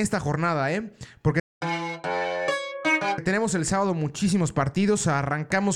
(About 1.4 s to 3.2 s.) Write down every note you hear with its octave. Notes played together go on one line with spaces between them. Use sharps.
E3
F2
C#5
D#4
G3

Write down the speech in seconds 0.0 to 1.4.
esta jornada, ¿eh? Porque